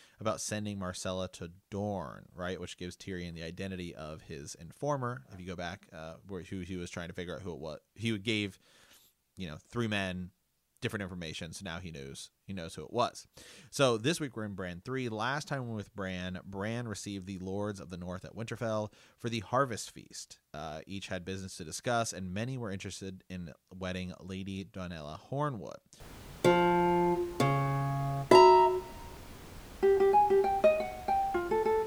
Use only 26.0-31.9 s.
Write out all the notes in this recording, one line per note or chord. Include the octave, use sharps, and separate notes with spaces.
F3
C#3
F#4 E5 A5 A#5
G4
G4
G#5
G4
G5
D#5
F#5
G5
F4
A4
A4